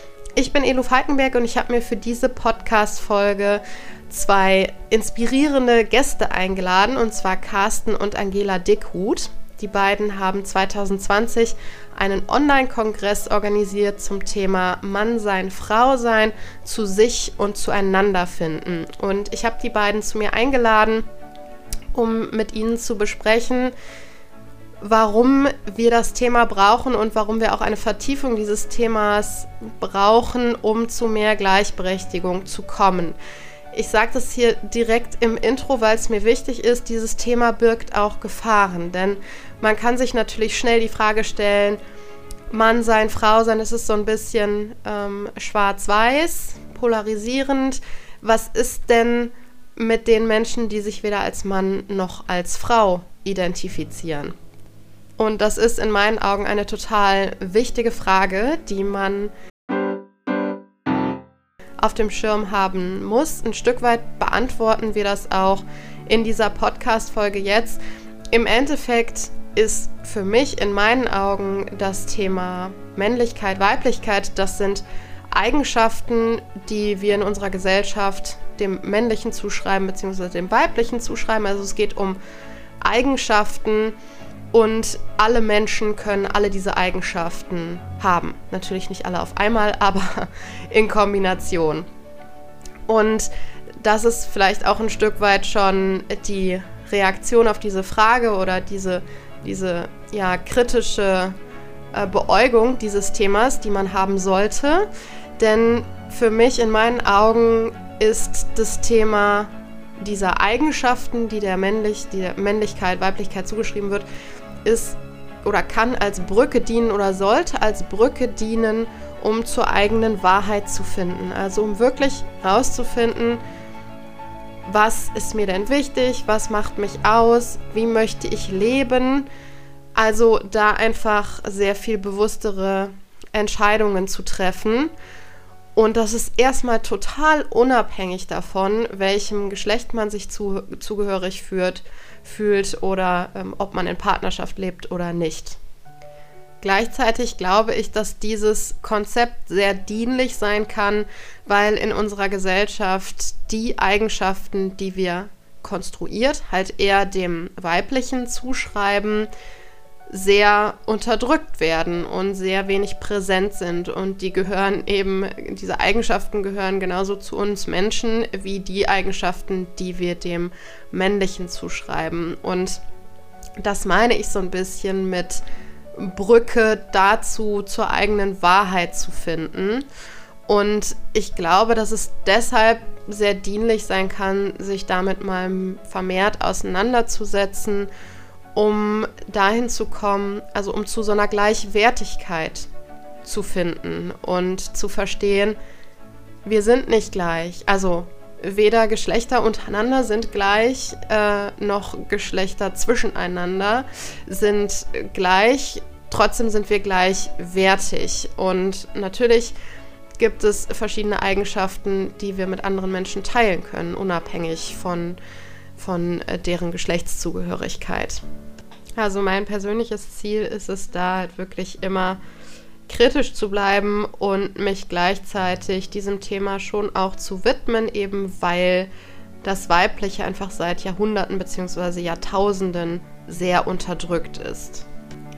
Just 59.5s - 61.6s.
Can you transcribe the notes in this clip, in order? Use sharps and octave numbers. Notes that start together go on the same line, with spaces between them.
G3 B3 D4 G4 C5
G3 B3 D4 G4 C5
F2 C3 D#3 G3